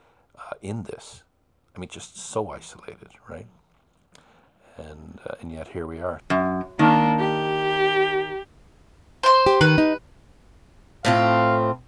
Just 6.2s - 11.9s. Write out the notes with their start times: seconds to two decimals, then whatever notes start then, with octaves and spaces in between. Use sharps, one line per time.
6.30 F#2
6.79 D#3 A#3 D4
7.18 G4
9.23 C5 C6
9.46 G4
9.61 D#3 B4
9.78 D#4
11.05 A2 C4 F4 F5